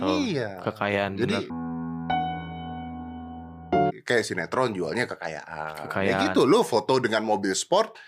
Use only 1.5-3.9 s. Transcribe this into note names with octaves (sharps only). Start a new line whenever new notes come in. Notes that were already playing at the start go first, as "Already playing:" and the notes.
Already playing: E2
F#5
D3 F#3 F5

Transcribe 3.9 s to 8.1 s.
kayak sinetron jualnya kekayaan. Kekayaan. Ya gitu lo foto dengan mobil sport